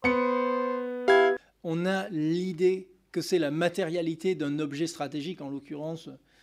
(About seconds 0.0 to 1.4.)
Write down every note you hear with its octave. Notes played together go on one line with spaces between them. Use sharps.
B3 C5 C#7
E4 G4 F5 G#6